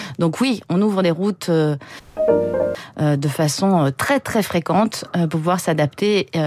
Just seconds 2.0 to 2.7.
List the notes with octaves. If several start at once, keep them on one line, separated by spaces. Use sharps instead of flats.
D#5
G2 F3 A#3 D4 A#4 D5
C5
D5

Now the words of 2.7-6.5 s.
euh, de façon euh, très très fréquente pour pouvoir s'adapter